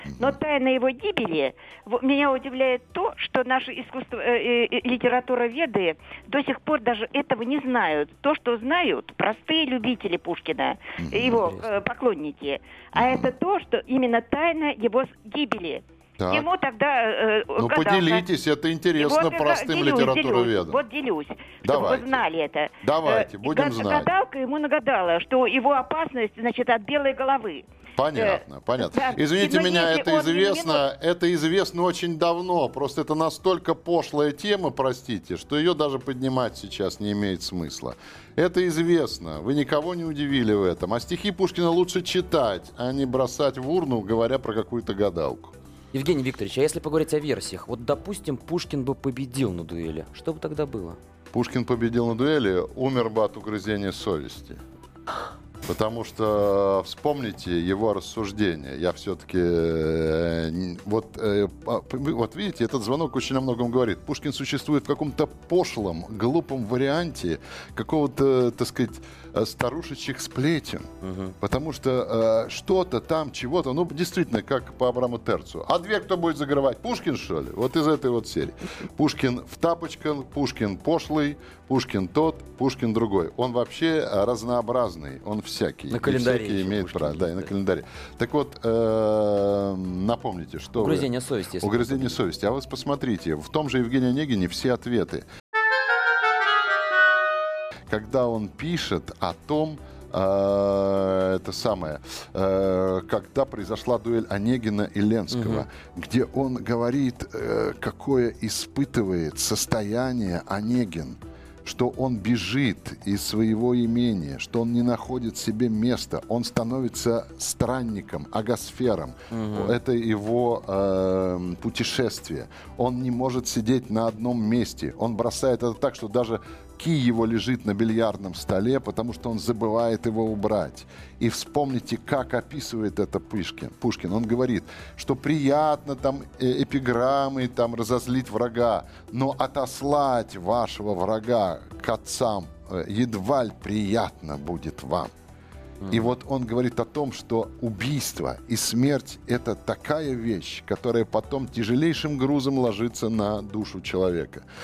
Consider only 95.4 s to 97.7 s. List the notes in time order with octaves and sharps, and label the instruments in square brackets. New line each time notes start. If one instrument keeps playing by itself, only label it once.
[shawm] A4 [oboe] A5
[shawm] C5
[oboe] G#5
[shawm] A#4 [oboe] F#5
[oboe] G5
[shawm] A#4
[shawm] A4 [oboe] F#5
[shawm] G4
[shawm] G#4 [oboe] F5
[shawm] G4 [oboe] D#5
[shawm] F#4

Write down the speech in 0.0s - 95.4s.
но тайна его гибели меня удивляет то, что наши искусство, э, э, литература веды до сих пор даже этого не знают. То, что знают простые любители Пушкина, его э, поклонники, а это то, что именно тайна его гибели. Так. Ему тогда... Э, ну, гадалка. поделитесь, это интересно вот, простым делюсь, литературоведом. Вот делюсь, Давайте. чтобы вы знали это. Давайте, будем Гад, знать. Гадалка ему нагадала, что его опасность, значит, от белой головы. Понятно, э, понятно. Да, Извините меня, это известно, не... это известно очень давно. Просто это настолько пошлая тема, простите, что ее даже поднимать сейчас не имеет смысла. Это известно. Вы никого не удивили в этом. А стихи Пушкина лучше читать, а не бросать в урну, говоря про какую-то гадалку. Евгений Викторович, а если поговорить о версиях, вот, допустим, Пушкин бы победил на дуэли, что бы тогда было? Пушкин победил на дуэли, умер бы от угрызения совести. Потому что вспомните его рассуждения. Я все-таки... Э, вот, э, вот видите, этот звонок очень о многом говорит. Пушкин существует в каком-то пошлом, глупом варианте какого-то, так сказать, э, старушечьих сплетен. Угу. Потому что что-то там, чего-то, ну, действительно, как по Абраму Терцу. А две кто будет загрывать? Пушкин, что ли? Вот из этой вот серии. Пушкин в тапочках, Пушкин пошлый, Пушкин тот, Пушкин другой. Он вообще разнообразный. Он всякий. На календаре. Всякий имеет право. Да, и на календаре. Так вот, э, напомните, что Угрызение вы... совести. Угрызение совести. А вы посмотрите, в том же Евгении Онегине все ответы.